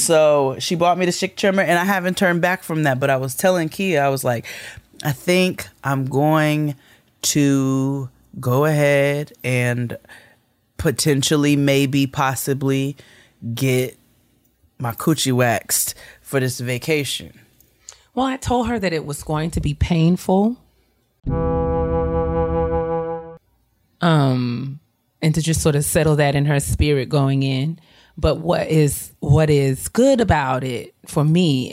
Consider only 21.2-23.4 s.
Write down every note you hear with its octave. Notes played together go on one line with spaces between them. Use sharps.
D#1 C#2 C3 E3